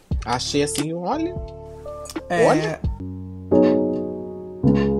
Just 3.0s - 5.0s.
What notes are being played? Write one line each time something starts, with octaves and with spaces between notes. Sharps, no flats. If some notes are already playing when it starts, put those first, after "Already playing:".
Already playing: F#2
F#3 B3 D#4 G#4 C#5
C#2 C#3 G#3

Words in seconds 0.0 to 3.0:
achei assim, olha. é, olha.